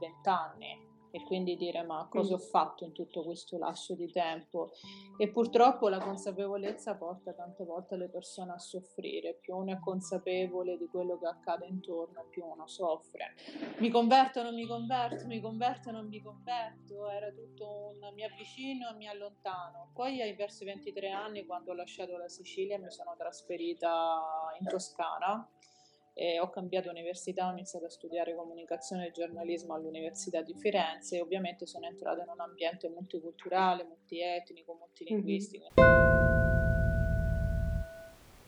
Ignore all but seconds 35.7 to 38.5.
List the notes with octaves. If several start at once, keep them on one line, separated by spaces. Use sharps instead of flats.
D#1 A1 A#2 C5 E5 F#6